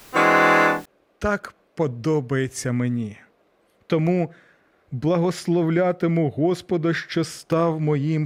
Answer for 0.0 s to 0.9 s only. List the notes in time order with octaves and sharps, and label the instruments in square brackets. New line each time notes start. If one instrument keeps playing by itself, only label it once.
[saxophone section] E3 G#3 C4 D4 F#4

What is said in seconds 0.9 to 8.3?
так подобається мені. Тому благословлятиму Господа, що став моїм